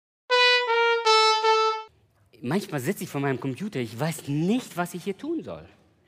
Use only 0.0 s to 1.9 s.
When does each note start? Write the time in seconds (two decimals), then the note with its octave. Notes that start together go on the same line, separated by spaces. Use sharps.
0.31 B4
0.68 A#4
1.05 A4
1.43 A4